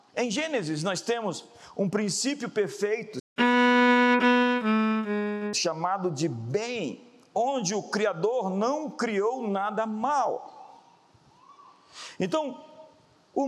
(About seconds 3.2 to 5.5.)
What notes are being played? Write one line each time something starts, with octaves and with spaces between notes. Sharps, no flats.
B3
B3
A3
G#3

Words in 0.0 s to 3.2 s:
Em Gênesis, nós temos um princípio perfeito